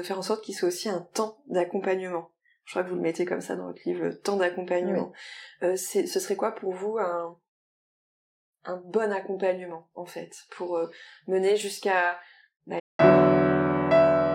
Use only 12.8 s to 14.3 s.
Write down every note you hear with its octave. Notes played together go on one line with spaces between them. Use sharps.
E2 D3 F#3 E5
E5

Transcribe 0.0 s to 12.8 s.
faire en sorte qu'il soit aussi un temps d'accompagnement. Je crois que vous le mettez comme ça dans votre livre, le temps d'accompagnement. Euh, ce serait quoi pour vous un, un bon accompagnement, en fait, pour mener jusqu'à bah,